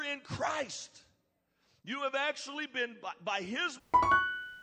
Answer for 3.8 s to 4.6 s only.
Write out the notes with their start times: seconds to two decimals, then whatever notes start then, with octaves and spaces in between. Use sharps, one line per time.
3.94 B5
4.03 C#6
4.11 F#6